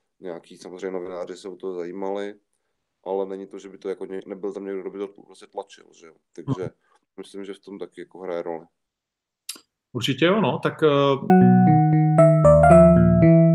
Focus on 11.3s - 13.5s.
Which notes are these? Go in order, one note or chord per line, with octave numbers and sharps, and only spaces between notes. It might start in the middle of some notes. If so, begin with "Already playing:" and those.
Already playing: F#3 F#5
B2
D#3
D#3
D#3 E5
D#2 D5
F5
F3 E5
A#2
E3